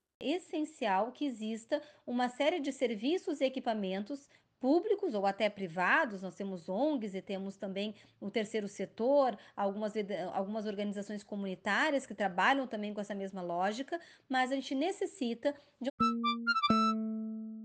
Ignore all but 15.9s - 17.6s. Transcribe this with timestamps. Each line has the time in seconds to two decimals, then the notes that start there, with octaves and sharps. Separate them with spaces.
16.00 A#3 E6
16.24 D6
16.47 F6
16.54 E6
16.62 D6
16.69 A3 E6